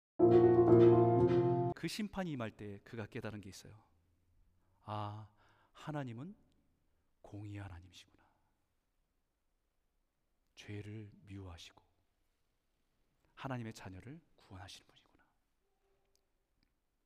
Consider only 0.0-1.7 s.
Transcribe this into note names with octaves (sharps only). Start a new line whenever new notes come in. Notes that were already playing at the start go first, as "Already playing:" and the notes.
A#2 F3 E4
F#4
F#4
F4
A#2 F3 E4
F4
C3 F3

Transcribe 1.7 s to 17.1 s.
그 심판이 임할 때 그가 깨달은 게 있어요. 아, 하나님은 공의 하나님이시구나. 죄를 미워하시고 하나님의 자녀를 구원하시는 분이구나.